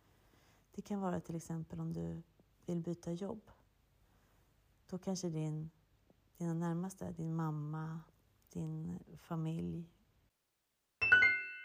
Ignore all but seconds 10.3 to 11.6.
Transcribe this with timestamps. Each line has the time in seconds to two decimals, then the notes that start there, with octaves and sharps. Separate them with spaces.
11.02 E7
11.12 F#6
11.22 C7